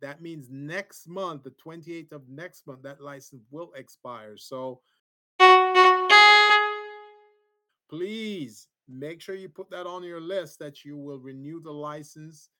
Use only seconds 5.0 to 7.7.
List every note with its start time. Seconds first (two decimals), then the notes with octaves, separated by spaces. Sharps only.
5.40 F#4
5.75 F#4
6.10 G#4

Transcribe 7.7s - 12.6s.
please make sure you put that on your list that you will renew the license.